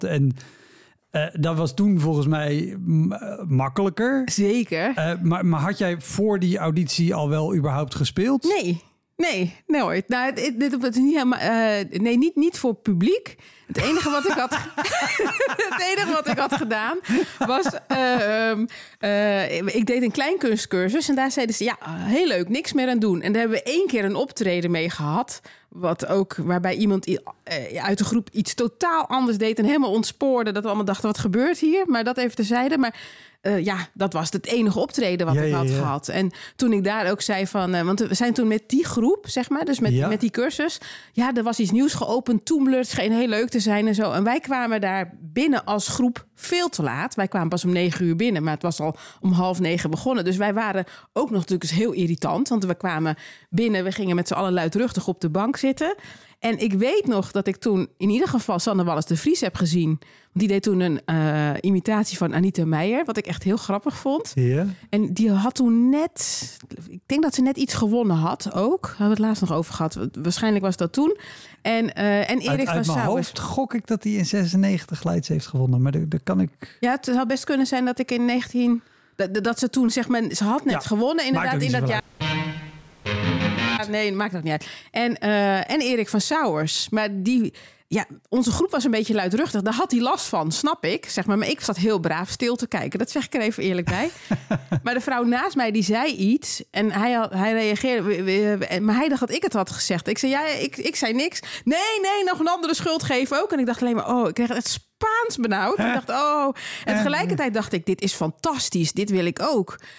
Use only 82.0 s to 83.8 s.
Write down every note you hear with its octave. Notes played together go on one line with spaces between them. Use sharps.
D#3
G#2
F2
G#2
A#2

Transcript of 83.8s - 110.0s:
uit. Nee, maakt dat niet uit. En, eh, en Erik van Sauers. Maar die, ja, onze groep was een beetje luidruchtig. Daar had hij last van, snap ik. Zeg maar, maar ik zat heel braaf stil te kijken. Dat zeg ik er even eerlijk bij. maar de vrouw naast mij, die zei iets. En hij, had, hij reageerde. Maar hij dacht dat ik het had gezegd. Ik zei, ja, ik, ik zei niks. Nee, nee, nog een andere schuld geven ook. En ik dacht alleen maar, oh, ik kreeg het Spaans benauwd. Ik dacht, oh. En tegelijkertijd dacht ik, dit is fantastisch. Dit wil ik ook.